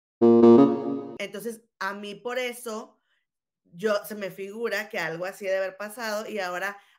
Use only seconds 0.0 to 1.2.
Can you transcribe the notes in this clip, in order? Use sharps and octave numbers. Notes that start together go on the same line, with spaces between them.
A#2
A#2
C#3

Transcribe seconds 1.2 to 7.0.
Entonces, a mí por eso, yo se me figura que algo así debe haber pasado y ahora